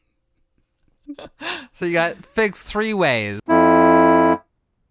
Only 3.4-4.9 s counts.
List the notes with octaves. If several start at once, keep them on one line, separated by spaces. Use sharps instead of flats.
F2 E4